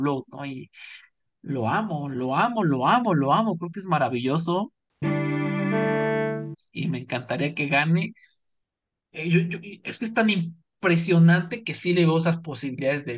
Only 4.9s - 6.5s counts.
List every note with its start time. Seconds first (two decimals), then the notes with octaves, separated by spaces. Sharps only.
5.02 D3 G3 D4 E4
5.72 A3